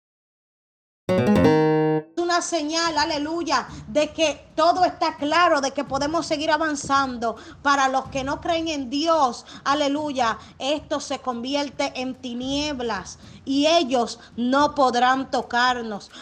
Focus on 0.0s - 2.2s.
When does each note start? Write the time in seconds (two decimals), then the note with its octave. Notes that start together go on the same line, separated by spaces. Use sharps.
1.09 F#3
1.18 B2
1.27 G#3
1.35 F2
1.44 D#3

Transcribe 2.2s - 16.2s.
una señal, aleluya, de que todo está claro, de que podemos seguir avanzando. Para los que no creen en Dios, aleluya, esto se convierte en tinieblas y ellos no podrán tocarnos.